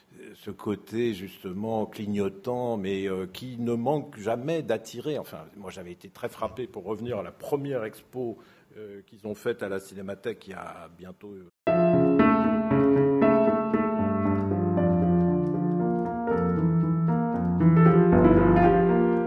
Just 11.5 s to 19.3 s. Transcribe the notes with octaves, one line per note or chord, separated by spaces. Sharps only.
F3 E5
C#3
A3
A3
C#3
C#3
A3 E5
A3
A3
G2
G2
F3
F2 D5
F3
D3
F3
A#3
A#3
A#4
F2 A4
E3
E3
A#3
F2
E3
A4
F3 G4
G1
E4
F3
F4
F3 G4
A#3